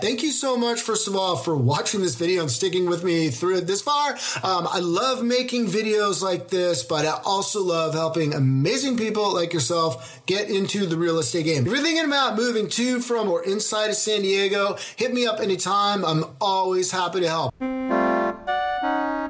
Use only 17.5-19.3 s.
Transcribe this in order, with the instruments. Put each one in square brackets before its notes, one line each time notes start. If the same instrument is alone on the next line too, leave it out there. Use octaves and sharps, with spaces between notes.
[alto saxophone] C4
[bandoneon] G3 A3 F4
[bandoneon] D5 [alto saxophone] F#5
[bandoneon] C#4 D#4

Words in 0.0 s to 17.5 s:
Thank you so much, first of all, for watching this video and sticking with me through it this far. Um, I love making videos like this, but I also love helping amazing people like yourself get into the real estate game. If you're thinking about moving to, from, or inside of San Diego, hit me up anytime. I'm always happy to help.